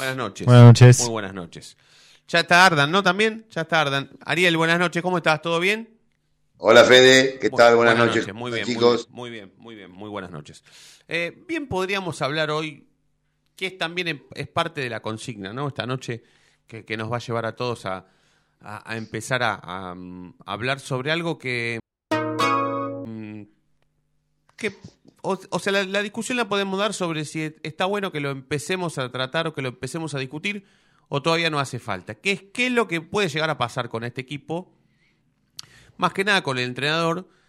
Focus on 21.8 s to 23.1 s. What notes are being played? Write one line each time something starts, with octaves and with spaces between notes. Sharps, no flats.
A#2 D#4
C#4 E4 F#4 B4 C#6 D#6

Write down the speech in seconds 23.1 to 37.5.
mm, que o, sea, la, la discusión la podemos dar sobre si está bueno que lo empecemos a tratar o que lo empecemos a discutir o todavía no hace falta. ¿Qué es, qué es lo que puede llegar a pasar con este equipo? más que nada con el entrenador,